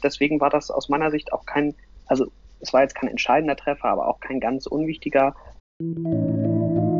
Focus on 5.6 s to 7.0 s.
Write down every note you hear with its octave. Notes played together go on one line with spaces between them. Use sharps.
E3
E3
E4
A2 C#4 D#4
A2
D#4
E3 D4 E4
E3
A2 D#4 F4